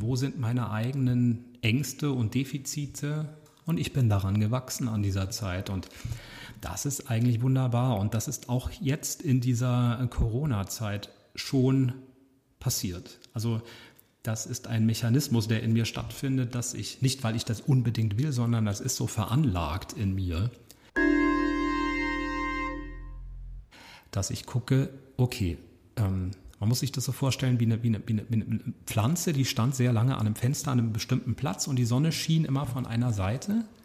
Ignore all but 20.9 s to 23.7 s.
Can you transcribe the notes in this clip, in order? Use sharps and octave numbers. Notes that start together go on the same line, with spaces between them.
F1 D4 E4 F#4 C5 A#5 C6 G#6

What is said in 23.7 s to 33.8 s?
dass ich gucke, okay, ähm, man muss sich das so vorstellen wie eine, wie, eine, wie, eine, Pflanze, die stand sehr lange an einem Fenster an einem bestimmten Platz und die Sonne schien immer von einer Seite